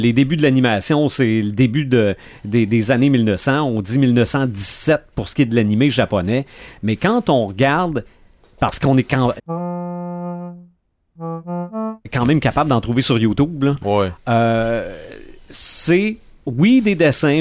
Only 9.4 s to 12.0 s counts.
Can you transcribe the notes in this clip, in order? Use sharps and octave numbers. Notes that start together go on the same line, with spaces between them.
E3
F3
E3
F3
A3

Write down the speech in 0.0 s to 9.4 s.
les débuts de l'animation, c'est le début de, des, des années 1900. On dit 1917 pour ce qui est de l'animé japonais. Mais quand on regarde, parce qu'on est quand,